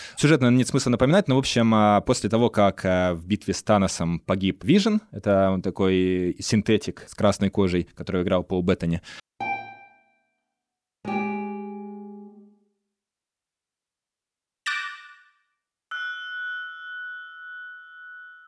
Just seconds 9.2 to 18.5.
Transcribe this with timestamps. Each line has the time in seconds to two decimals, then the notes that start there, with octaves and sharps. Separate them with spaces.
9.40 G5
11.05 G#3 G4
14.66 D6 F#6 G6 A6 A#6 E7
15.91 E6 F#6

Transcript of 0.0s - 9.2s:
Сюжет, наверное, нет смысла напоминать, но, в общем, а, после того, как э, в битве с Таносом погиб Вижен, это он такой синтетик с красной кожей, который играл Пол Беттани,